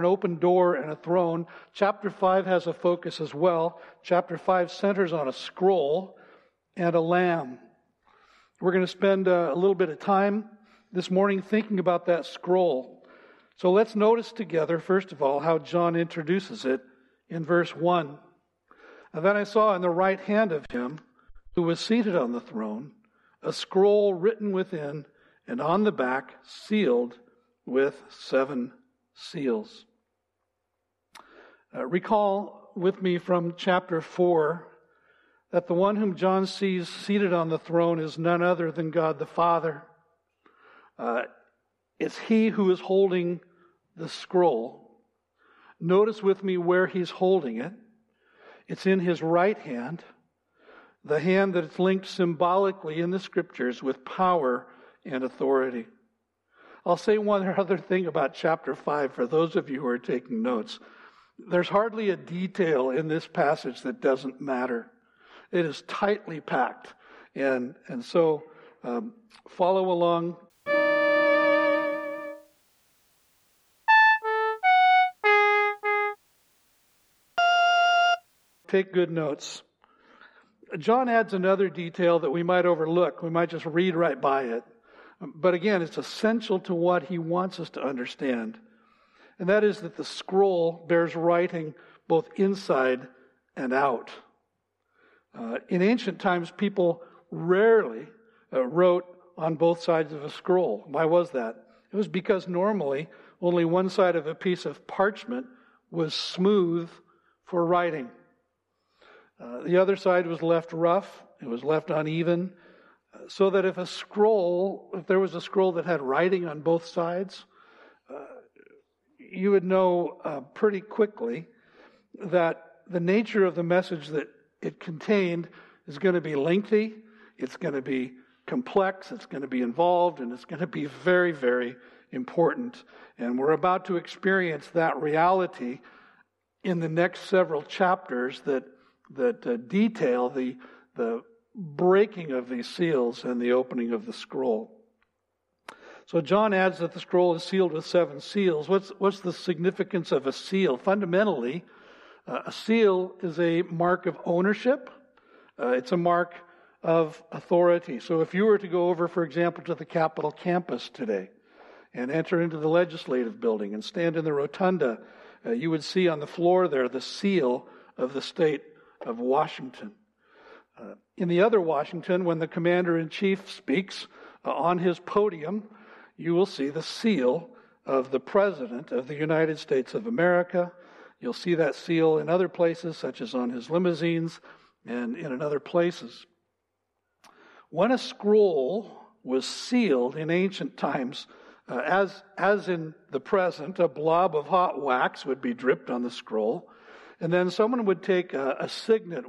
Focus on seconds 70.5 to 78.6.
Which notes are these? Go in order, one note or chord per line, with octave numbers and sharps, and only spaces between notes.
D#4 D5
A5
A4
F#5
G#4
G#4
F5